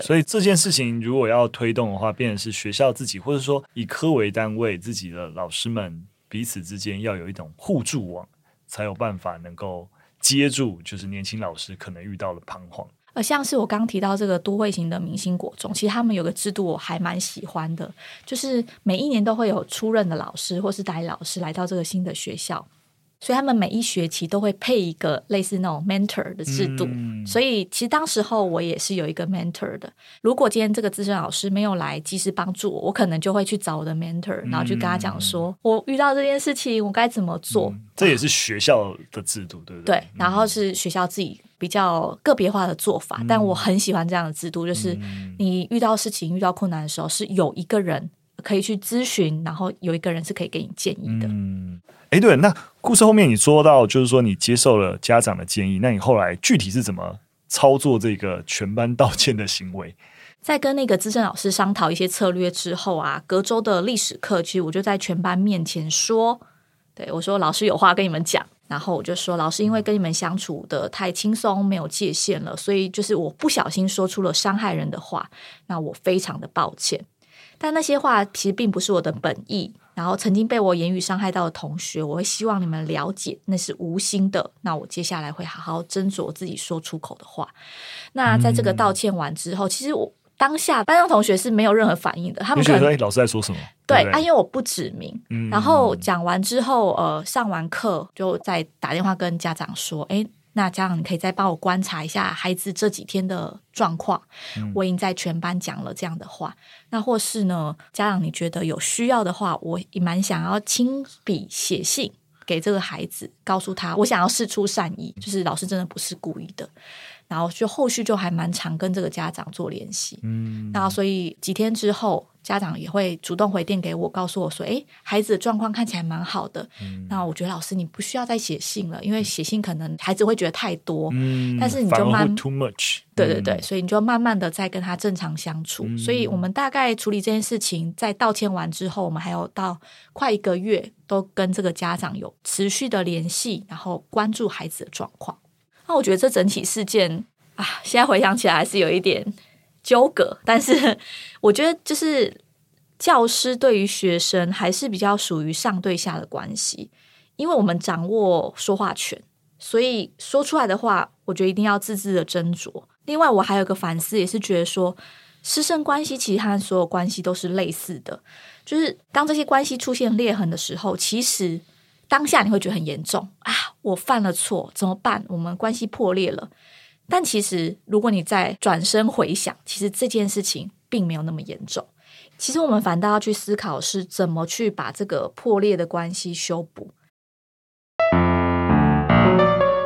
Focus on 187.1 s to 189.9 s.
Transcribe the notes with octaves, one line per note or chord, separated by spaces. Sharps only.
E5
F2
D2
A#1
F#3
D5
C#5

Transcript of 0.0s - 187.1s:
所以这件事情如果要推动的话，变成是学校自己，或者说以科为单位，自己的老师们彼此之间要有一种互助网，才有办法能够。接住就是年轻老师可能遇到了彷徨，而像是我刚提到这个都会型的明星国中，其实他们有个制度我还蛮喜欢的，就是每一年都会有出任的老师或是代理老师来到这个新的学校。所以他们每一学期都会配一个类似那种 mentor 的制度，嗯、所以其实当时候我也是有一个 mentor 的。如果今天这个资深老师没有来及时帮助我，我可能就会去找我的 mentor，然后去跟他讲说，嗯、我遇到这件事情，我该怎么做。嗯、这也是学校的制度，对不对？对，然后是学校自己比较个别化的做法，嗯、但我很喜欢这样的制度，就是你遇到事情、遇到困难的时候，是有一个人可以去咨询，然后有一个人是可以给你建议的。嗯哎，对，那故事后面你说到，就是说你接受了家长的建议，那你后来具体是怎么操作这个全班道歉的行为？在跟那个资深老师商讨一些策略之后啊，隔周的历史课，其实我就在全班面前说，对，我说老师有话跟你们讲，然后我就说老师因为跟你们相处得太轻松，没有界限了，所以就是我不小心说出了伤害人的话，那我非常的抱歉，但那些话其实并不是我的本意。然后曾经被我言语伤害到的同学，我会希望你们了解，那是无心的。那我接下来会好好斟酌自己说出口的话。那在这个道歉完之后，嗯、其实我当下班上同学是没有任何反应的，他们可能觉得老师在说什么？对，对啊，因为我不指名，嗯、然后讲完之后，呃，上完课就再打电话跟家长说，哎，那家长你可以再帮我观察一下孩子这几天的状况，嗯、我已经在全班讲了这样的话，那或是呢，家长你觉得有需要的话，我也蛮想要亲笔写信给这个孩子，告诉他我想要释出善意，就是老师真的不是故意的。然后就后续就还蛮常跟这个家长做联系，嗯，然后所以几天之后，家长也会主动回电给我，告诉我说：“哎，孩子的状况看起来蛮好的。嗯”那我觉得老师你不需要再写信了，因为写信可能孩子会觉得太多，嗯，但是你就慢，too much，对对对，所以你就慢慢的再跟他正常相处。嗯，所以我们大概处理这件事情，在道歉完之后，我们还有到快一个月都跟这个家长有持续的联系，然后关注孩子的状况。那我觉得这整体事件啊，现在回想起来还是有一点纠葛。但是我觉得，就是教师对于学生还是比较属于上对下的关系，因为我们掌握说话权，所以说出来的话，我觉得一定要字字的斟酌。另外，我还有个反思，也是觉得说，师生关系其实和所有关系都是类似的，就是当这些关系出现裂痕的时候，其实。当下你会觉得很严重啊！我犯了错怎么办？我们关系破裂了。但其实，如果你再转身回想，其实这件事情并没有那么严重。其实我们反倒要去思考是怎么去把这个破裂的关系修补，